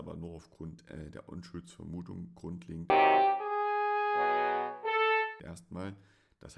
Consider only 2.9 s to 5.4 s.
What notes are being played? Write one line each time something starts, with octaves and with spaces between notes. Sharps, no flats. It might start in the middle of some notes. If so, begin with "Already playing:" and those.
Already playing: C3 D#3 F#3 G4
G#4
B2 F#3
A4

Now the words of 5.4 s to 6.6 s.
erstmal, das